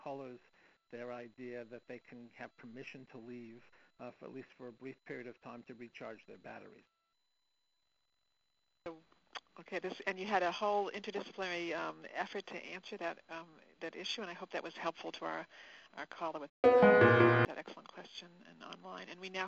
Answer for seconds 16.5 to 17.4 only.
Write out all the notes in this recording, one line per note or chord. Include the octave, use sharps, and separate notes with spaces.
B3
G#3
A#2
A#2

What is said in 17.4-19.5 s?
that excellent question and online. And we now